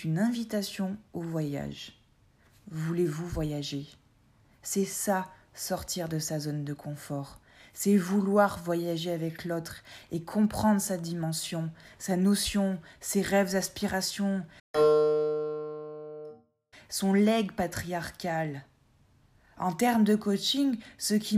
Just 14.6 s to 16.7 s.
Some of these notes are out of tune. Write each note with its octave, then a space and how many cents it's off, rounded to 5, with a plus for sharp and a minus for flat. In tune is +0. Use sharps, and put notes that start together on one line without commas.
D#3 -45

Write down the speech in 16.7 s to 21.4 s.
son legs patriarcal. En termes de coaching, ce qui